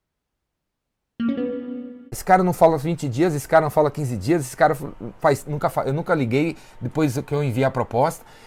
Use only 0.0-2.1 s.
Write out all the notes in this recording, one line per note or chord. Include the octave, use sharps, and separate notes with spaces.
A#3
C#4
B3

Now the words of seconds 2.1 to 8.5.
Esse cara não fala 20 dias, esse cara não fala 15 dias, esse cara faz nunca eu nunca liguei depois que eu enviei a proposta.